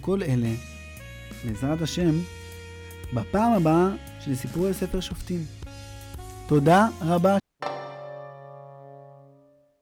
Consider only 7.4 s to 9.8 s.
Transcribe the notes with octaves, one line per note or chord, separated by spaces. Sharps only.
C#3 F#3 C4 D5